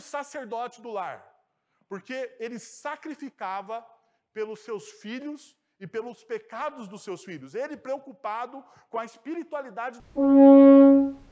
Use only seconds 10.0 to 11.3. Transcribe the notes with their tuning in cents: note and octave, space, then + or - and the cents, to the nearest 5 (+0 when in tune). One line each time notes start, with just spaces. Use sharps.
C#4 -10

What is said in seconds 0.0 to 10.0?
sacerdote do lar, porque ele sacrificava pelos seus filhos e pelos pecados dos seus filhos. Ele, preocupado com a espiritualidade